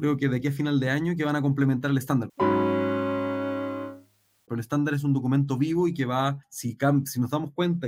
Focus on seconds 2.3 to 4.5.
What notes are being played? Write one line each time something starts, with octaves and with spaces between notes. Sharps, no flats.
G#2 F#3 C#4 B5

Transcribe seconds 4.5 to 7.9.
Pero el estándar es un documento vivo y que va, si, si nos damos cuenta